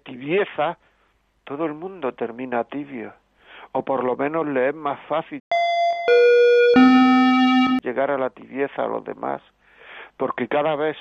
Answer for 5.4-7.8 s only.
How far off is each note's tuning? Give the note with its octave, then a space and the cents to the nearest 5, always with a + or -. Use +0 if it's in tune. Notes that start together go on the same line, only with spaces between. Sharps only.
F5 -30
B4 -45
C4 -35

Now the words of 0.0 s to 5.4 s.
tibieza, todo el mundo termina tibio, o por lo menos le es más fácil